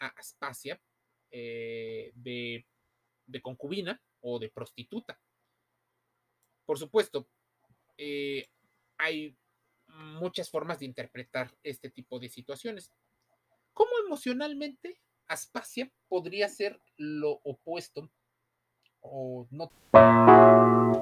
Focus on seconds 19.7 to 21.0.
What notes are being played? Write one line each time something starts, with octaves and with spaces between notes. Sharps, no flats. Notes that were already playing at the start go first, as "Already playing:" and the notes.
A#2 C#5 E5
E4 F#4 G#4